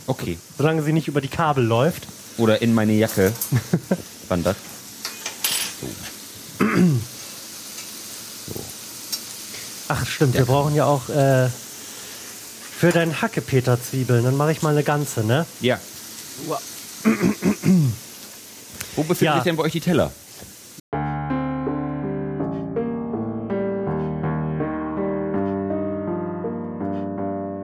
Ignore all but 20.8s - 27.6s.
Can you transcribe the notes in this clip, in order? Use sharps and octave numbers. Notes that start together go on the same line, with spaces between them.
D2
C4
D3
G3
A1
A#3
A2
G3
D#2
D#2
D#3
G3
G2
D#4
F3
A#3
G2
G2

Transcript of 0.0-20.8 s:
Okay. Solange sie nicht über die Kabel läuft. Oder in meine Jacke wandert. Ach stimmt, wir brauchen ja auch äh, für deinen Hackepeter-Zwiebeln. Dann mache ich mal eine ganze, ne? Ja. Wo befinden Ja. sich denn bei euch die Teller?